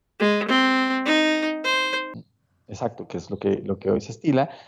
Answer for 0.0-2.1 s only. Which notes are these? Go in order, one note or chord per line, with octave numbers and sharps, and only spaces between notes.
G#3
C4
D#4
C5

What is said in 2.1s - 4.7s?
exacto, que es lo que, lo que hoy se estila.